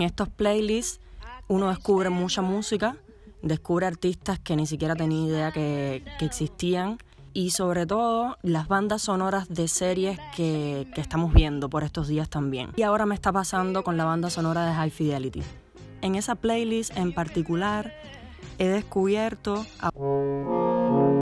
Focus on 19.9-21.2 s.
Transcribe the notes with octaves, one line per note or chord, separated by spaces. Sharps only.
C#3
F3 A#3
C#3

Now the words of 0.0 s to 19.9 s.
estos playlists uno descubre mucha música, descubre artistas que ni siquiera tenía idea que, que existían y sobre todo las bandas sonoras de series que, que, estamos viendo por estos días también. Y ahora me está pasando con la banda sonora de High Fidelity. En esa playlist en particular he descubierto a